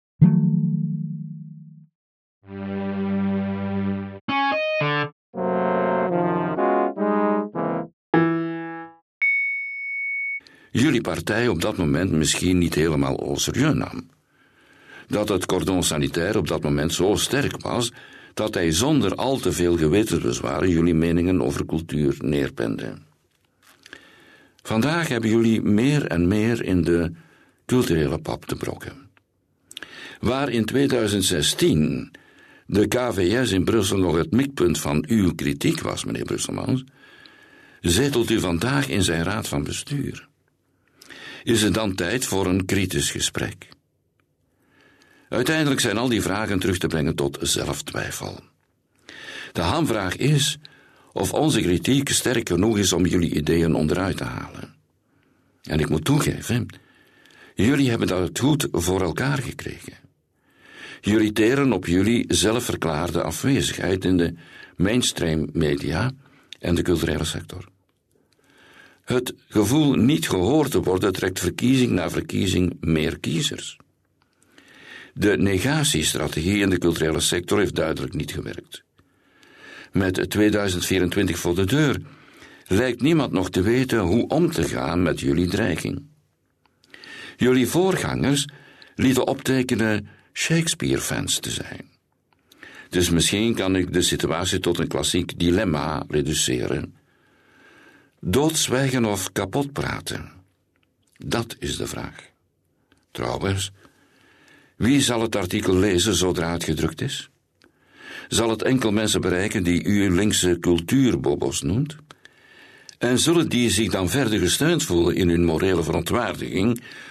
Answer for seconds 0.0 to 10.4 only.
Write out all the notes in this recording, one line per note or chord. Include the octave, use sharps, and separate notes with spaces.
D#3 F3 F#3 A3
G2 G3
C#4
D#5
D3
F#2 C3 F#3 A3 A#3 C5
F#2 C3 D#3 F3
G#3 B3 C#4 F4 F#4
G3 G#3 D#4
G#1 C#3 E3 G#3 A#3 C4
E3
C#7